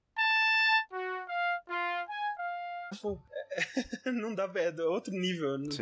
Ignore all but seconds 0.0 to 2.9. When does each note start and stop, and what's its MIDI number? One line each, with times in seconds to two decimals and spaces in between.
0.19 0.78 81
0.92 1.23 66
1.27 1.54 77
1.69 2.00 65
2.08 2.31 80
2.38 2.89 77